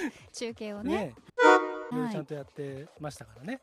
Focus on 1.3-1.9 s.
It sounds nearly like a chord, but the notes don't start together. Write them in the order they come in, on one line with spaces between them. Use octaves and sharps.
B4 A#4 D#4 F#4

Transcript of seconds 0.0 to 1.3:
中継をね。ね、い。